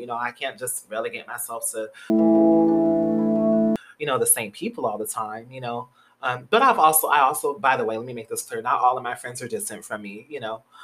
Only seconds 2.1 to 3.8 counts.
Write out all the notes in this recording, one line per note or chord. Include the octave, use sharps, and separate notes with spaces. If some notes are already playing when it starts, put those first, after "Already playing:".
Already playing: A2 G3 A3
E3
C#3
E3
D4
A2
A3
E4
A3
D4